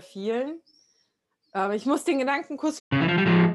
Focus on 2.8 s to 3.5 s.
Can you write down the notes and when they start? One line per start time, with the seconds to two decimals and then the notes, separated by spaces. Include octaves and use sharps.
2.92 C#3
3.00 E3
3.08 F3
3.18 G3
3.26 F3 G#3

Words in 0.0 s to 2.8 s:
vielen? Aber ich muss den Gedankenkuss